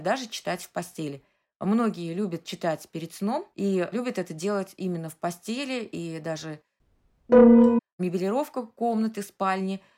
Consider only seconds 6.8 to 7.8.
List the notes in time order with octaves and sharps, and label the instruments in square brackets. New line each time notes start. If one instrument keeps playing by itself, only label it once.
[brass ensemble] A#3 [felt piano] B4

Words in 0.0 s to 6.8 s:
даже читать в постели. Многие любят читать перед сном и любят это делать именно в постели, и даже